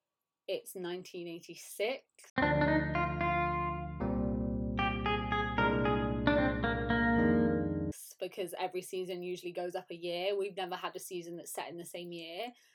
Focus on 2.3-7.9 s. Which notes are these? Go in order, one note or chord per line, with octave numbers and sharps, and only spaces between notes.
C4
D2 D3 F3 D4
D4
D#4
F4
F4
C2 A#2 G3 C4
G4
G#4
G#4
C2 A#2 G#3 D4 A#4
G#4
D4
C4
A#3
A#3
F2 D#3 G#3 D4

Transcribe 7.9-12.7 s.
because every season usually goes up a year. We've never had a season that's set in the same year.